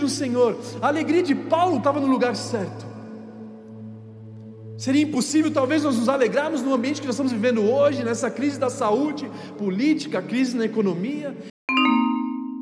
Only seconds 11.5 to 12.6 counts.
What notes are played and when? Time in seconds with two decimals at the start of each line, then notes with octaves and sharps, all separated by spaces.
11.69 C4
11.77 D#4
11.85 A#3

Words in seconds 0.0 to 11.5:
no Senhor. A alegria de Paulo estava no lugar certo. Seria impossível talvez nós nos alegrarmos no ambiente que nós estamos vivendo hoje, nessa crise da saúde política, crise na economia,